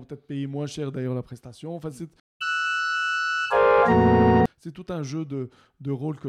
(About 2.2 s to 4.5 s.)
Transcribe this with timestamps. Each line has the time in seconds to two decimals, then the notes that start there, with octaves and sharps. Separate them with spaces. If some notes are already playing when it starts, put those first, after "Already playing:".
2.41 E6 F#6
3.51 G#4 A#4 C5 D5 F5 G#5
3.88 F2 A#2 A3 B3 F#4 A#5